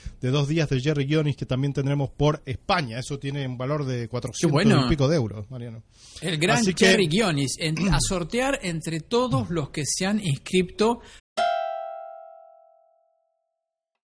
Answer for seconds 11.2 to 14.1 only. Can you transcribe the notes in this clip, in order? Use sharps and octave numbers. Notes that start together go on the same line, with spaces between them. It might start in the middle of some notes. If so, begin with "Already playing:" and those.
E5 F5 G5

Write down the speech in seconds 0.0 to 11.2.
de dos días de Jerry Gionis que también tendremos por España. Eso tiene un valor de 400 y pico de euros, Mariano. El gran Jerry Gionis. a sortear entre todos los que se han inscrito